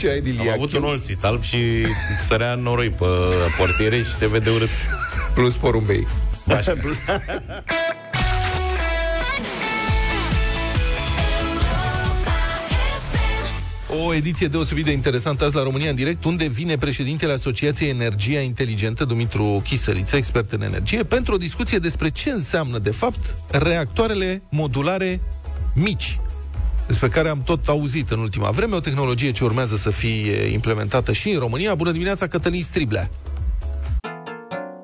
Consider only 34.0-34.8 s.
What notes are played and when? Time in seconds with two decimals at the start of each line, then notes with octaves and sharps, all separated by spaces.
34.04 E3 B3 F4 A4
34.26 A#3 F4 A4
34.51 F#3 C4 D4 F4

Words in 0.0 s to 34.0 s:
ce ai din Am avut Iachiu- un olsit alb și sărea noroi pe portiere și se vede urât. Plus porumbei. O ediție deosebit de interesantă azi la România în direct, unde vine președintele Asociației Energia Inteligentă, Dumitru Chisăliță, expert în energie, pentru o discuție despre ce înseamnă, de fapt, reactoarele modulare mici, despre care am tot auzit în ultima vreme, o tehnologie ce urmează să fie implementată și în România. Bună dimineața, Cătălin Striblea!